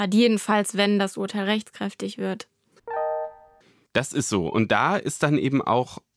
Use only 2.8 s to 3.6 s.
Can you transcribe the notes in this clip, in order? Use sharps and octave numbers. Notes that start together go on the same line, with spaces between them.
A#4 D#5 G5 A5